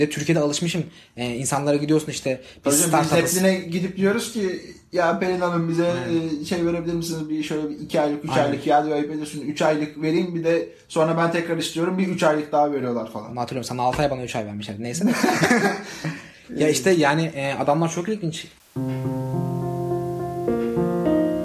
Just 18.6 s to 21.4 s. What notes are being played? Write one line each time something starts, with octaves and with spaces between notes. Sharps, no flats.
C3
C3
F3
F4
F4
F4
A#3
F3
D#4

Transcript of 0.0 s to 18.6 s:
Bir de Türkiye'de alışmışım. Ee, insanlara gidiyorsun işte biz startup'ız. gidip diyoruz ki ya Pelin Hanım bize e, şey verebilir misiniz bir şöyle bir iki aylık üç Aynen. aylık ya diyor ayıp ediyorsun üç aylık vereyim bir de sonra ben tekrar istiyorum bir üç aylık daha veriyorlar falan. Onu hatırlıyorum. Sana 6 ay bana 3 ay vermişler. Neyse. de. ya işte yani e, adamlar çok ilginç.